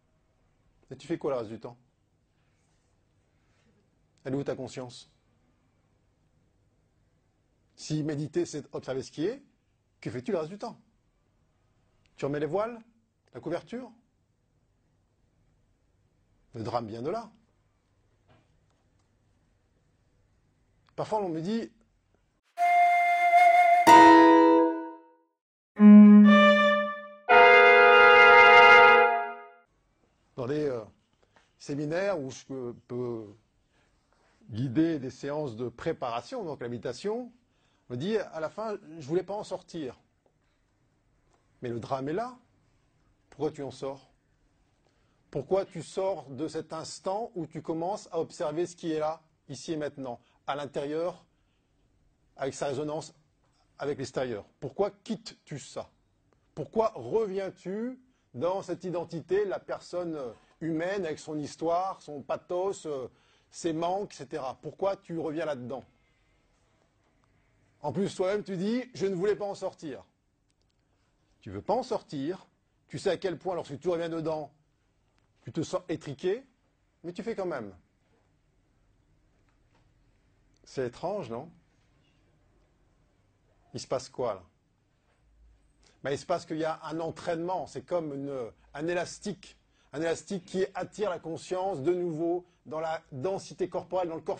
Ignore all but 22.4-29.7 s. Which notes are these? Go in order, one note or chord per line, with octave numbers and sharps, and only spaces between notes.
F5
E4 G#4 B4 A#5
G#3
D5
A#3 G#4 B4 F5